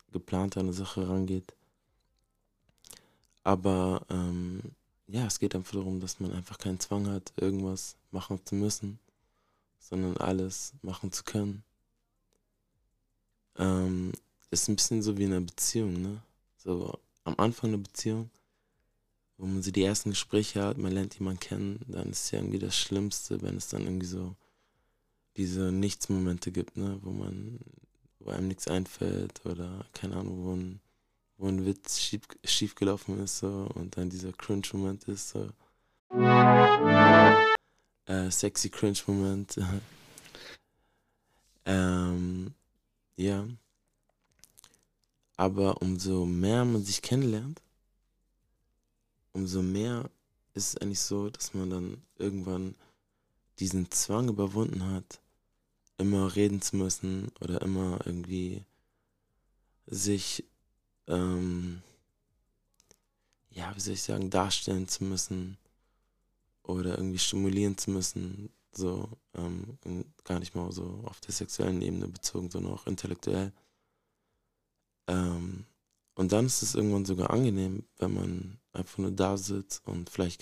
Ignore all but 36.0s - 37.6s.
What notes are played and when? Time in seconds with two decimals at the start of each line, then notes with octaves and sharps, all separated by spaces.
36.13 B2 G#3 B3 F#4
36.46 G#4
36.77 G#2 E3 A3 D4 A4